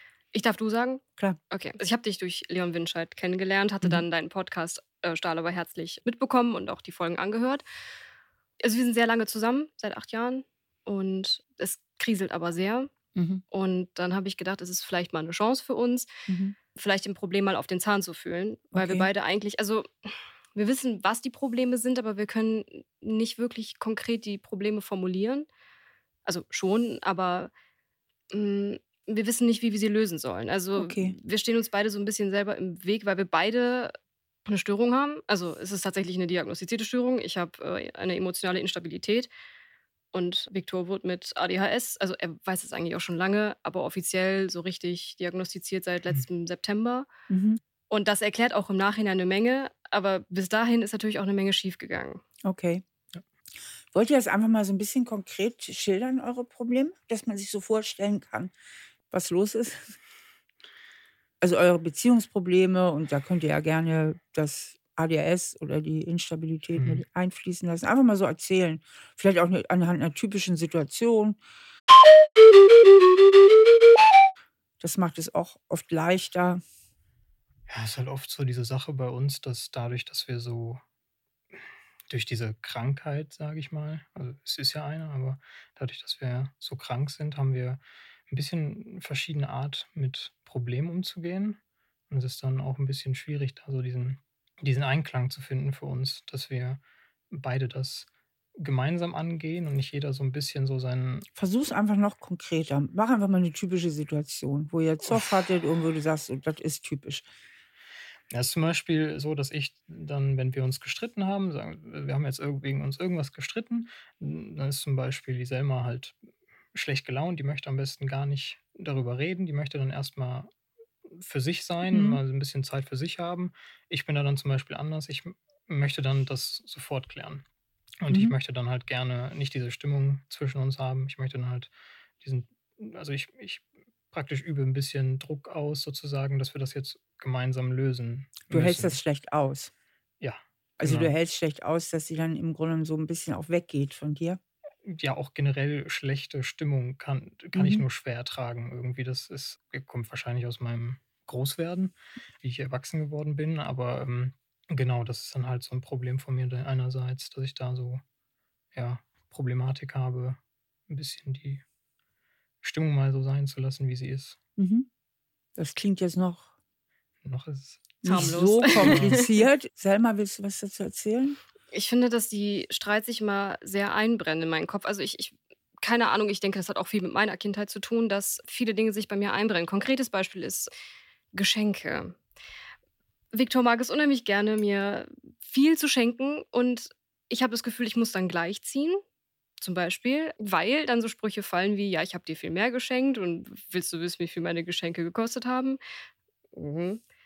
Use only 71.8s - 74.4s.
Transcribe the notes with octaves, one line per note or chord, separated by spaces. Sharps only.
C6
D#5
A4
G4
A#4
G4
F#4
G4
G4
A4
A#4
A#4
A5
G5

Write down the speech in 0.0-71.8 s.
Ich darf du sagen? Klar. Okay. Also ich habe dich durch Leon Winscheid kennengelernt, hatte Mhm. dann deinen Podcast äh, Stahl aber herzlich mitbekommen und auch die Folgen angehört. Also wir sind sehr lange zusammen, seit acht Jahren. Und es kriselt aber sehr. Mhm. Und dann habe ich gedacht, es ist vielleicht mal eine Chance für uns, Mhm. vielleicht dem Problem mal auf den Zahn zu fühlen. Weil wir Okay. beide eigentlich, also wir wissen, was die Probleme sind, aber wir können nicht wirklich konkret die Probleme formulieren. Also schon, aber mh, wir wissen nicht, wie wir sie lösen sollen. Also Okay. wir stehen uns beide so ein bisschen selber im Weg, weil wir beide eine Störung haben. Also es ist tatsächlich eine diagnostizierte Störung. Ich habe äh, eine emotionale Instabilität und Viktor wurde mit ADHS, also er weiß es eigentlich auch schon lange, aber offiziell so richtig diagnostiziert seit letztem September. Mhm. Und das erklärt auch im Nachhinein eine Menge, aber bis dahin ist natürlich auch eine Menge schiefgegangen. Okay. Wollt ihr das einfach mal so ein bisschen konkret schildern, eure Probleme, dass man sich so vorstellen kann, was los ist? Also eure Beziehungsprobleme und da könnt ihr ja gerne das ADHS oder die Instabilität Mhm. mit einfließen lassen. Einfach mal so erzählen. Vielleicht auch anhand einer typischen Situation.